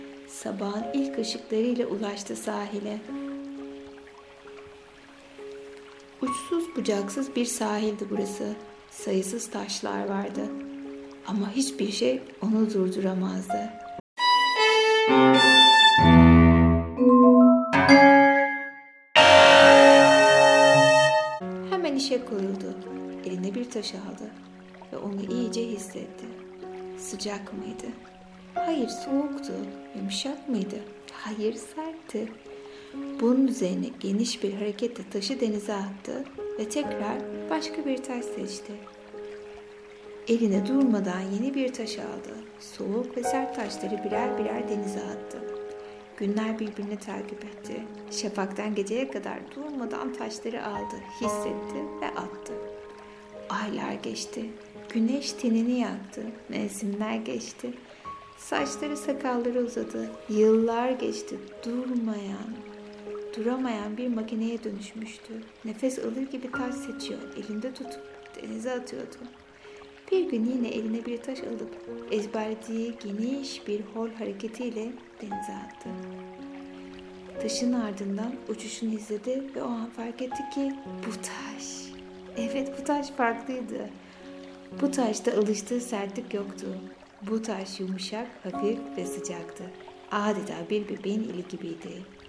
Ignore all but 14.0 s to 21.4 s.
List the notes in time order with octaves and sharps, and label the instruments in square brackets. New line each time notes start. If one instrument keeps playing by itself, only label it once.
[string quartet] B5
A4
C3
A5
E2
[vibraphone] B3 C4 B4
C6
B3 E5
E6
[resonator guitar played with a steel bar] F#2 C#3
[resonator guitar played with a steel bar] C#4 [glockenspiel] G#6 C7
[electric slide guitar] C#3 F5 A#5 [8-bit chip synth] D#5 A5